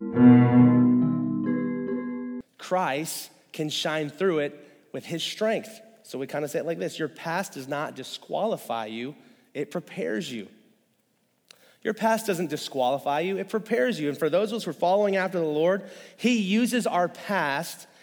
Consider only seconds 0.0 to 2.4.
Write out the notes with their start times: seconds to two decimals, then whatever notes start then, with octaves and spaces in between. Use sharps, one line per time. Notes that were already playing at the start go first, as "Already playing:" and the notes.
Already playing: G#3 B3 E4 A#4
0.16 B2 G#3 B3 E4 A#4
0.58 D#3 G3 B3 D#4
1.02 D#3 G3 B3 D#4
1.44 B3 G4 B4
1.87 B3 G4 B4